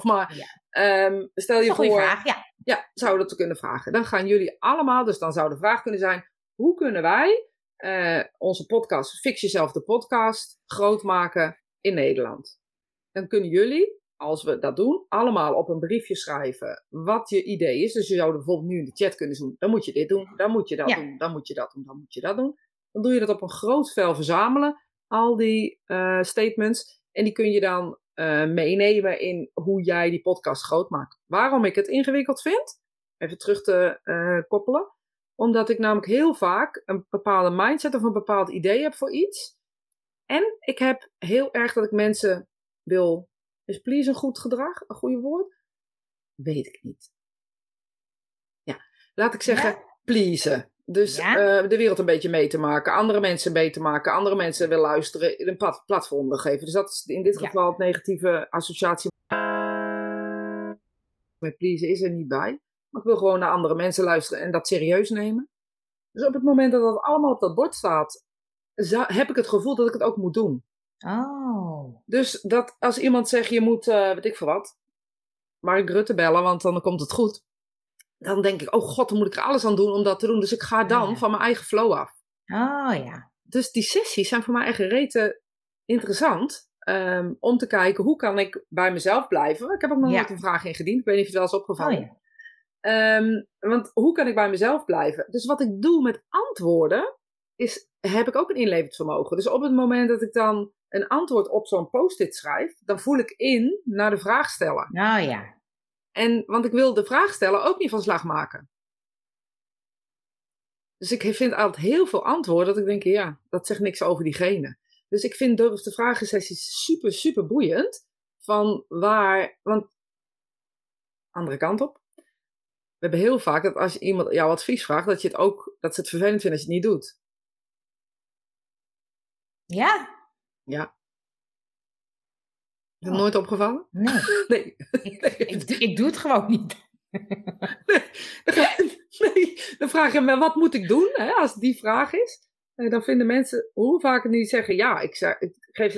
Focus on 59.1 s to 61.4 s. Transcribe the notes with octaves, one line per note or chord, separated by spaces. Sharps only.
G#3 E4 C5 F5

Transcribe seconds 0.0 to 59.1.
Maar Ja. ehm, stel je voor, vraag. Ja. ja, zouden we dat kunnen vragen. Dan gaan jullie allemaal, dus dan zou de vraag kunnen zijn, hoe kunnen wij eh, onze podcast, Fix Jezelf de podcast, groot maken in Nederland? Dan kunnen jullie, als we dat doen, allemaal op een briefje schrijven wat je idee is. Dus je zou bijvoorbeeld nu in de chat kunnen doen, dan moet je dit doen, dan moet je dat Ja. doen, dan moet je dat doen, dan moet je dat doen. Dan doe je dat op een groot vel verzamelen, al die eh, statements. En die kun je dan eh, meenemen in hoe jij die podcast groot maakt. Waarom ik het ingewikkeld vind, even terug te eh, koppelen. Omdat ik namelijk heel vaak een bepaalde mindset of een bepaald idee heb voor iets. En ik heb heel erg dat ik mensen wil. Is please een goed gedrag? Een goede woord? Weet ik niet. Ja, laat ik zeggen, pleasen. Dus Ja. eh, de wereld een beetje mee te maken, andere mensen mee te maken, andere mensen wil luisteren, een plat- platform wil geven. Dus dat is in dit Ja. geval het negatieve associatie